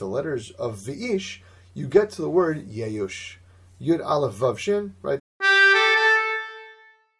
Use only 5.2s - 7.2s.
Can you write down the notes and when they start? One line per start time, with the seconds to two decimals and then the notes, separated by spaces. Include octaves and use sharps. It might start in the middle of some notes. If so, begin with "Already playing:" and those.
5.42 G4
5.74 A4
5.96 A4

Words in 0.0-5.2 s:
the letters of v'ish, you get to the word Yeyush. Yud Aleph Vav Shin, right?